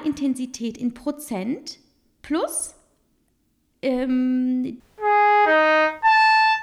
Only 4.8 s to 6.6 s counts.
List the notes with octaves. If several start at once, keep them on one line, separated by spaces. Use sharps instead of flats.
G#4
D#4
A5